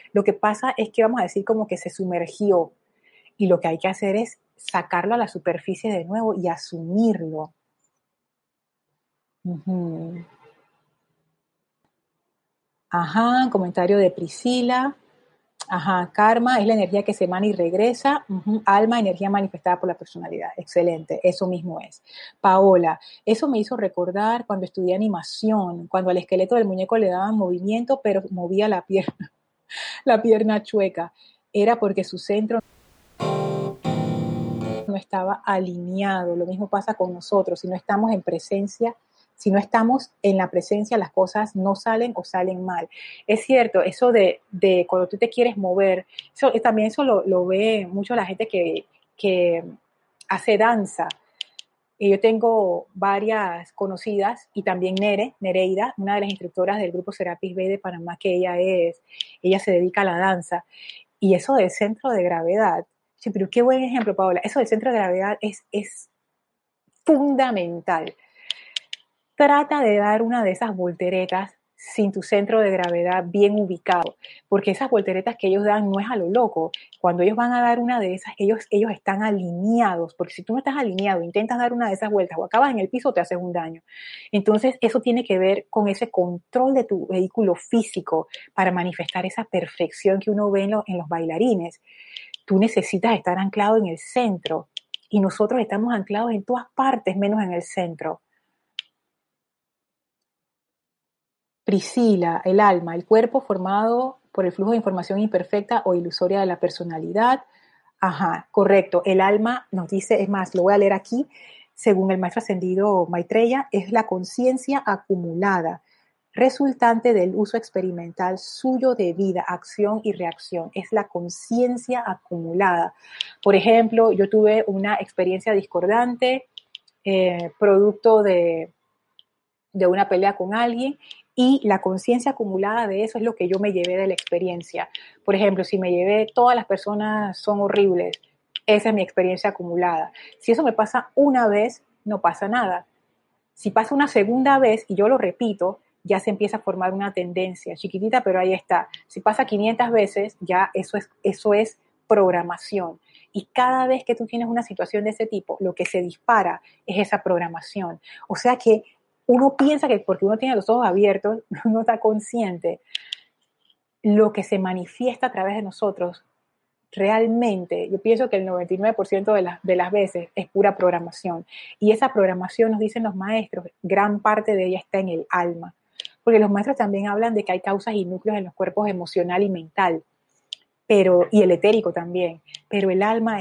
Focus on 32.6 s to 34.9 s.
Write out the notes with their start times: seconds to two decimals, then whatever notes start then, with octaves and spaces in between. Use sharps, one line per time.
33.20 C3 D#3 G3 A3 C4 F4
33.85 E2 G2 A#2 D#3 E3 C4
34.61 F2 A2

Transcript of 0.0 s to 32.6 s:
Lo que pasa es que vamos a decir como que se sumergió y lo que hay que hacer es sacarlo a la superficie de nuevo y asumirlo. Ajá, comentario de Priscila. Ajá, karma es la energía que se emana y regresa. Alma, energía manifestada por la personalidad. Excelente, eso mismo es. Paola, eso me hizo recordar cuando estudié animación, cuando al esqueleto del muñeco le daban movimiento, pero movía la pierna, la pierna chueca. Era porque su centro